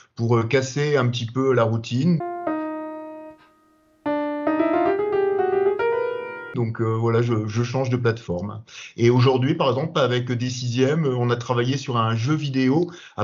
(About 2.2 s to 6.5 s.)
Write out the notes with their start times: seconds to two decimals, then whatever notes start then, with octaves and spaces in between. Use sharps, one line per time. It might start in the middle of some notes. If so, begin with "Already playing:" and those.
Already playing: F4
2.47 D#4
4.06 D4
4.47 D#4
4.59 E4
4.73 F4
4.86 G4
4.99 G#4
5.12 G4
5.39 F#4
5.52 G4
5.66 G#4
5.79 A#4
5.92 B4